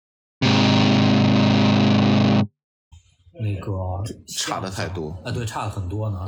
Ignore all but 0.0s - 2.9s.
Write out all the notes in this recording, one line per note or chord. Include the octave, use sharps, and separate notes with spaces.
G#2 C3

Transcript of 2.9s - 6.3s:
那个差的太多啊，对，差的很多呢。